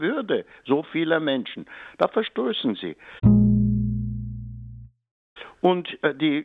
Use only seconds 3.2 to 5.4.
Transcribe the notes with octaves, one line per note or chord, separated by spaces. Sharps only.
A#1 A#2 D#3 G#3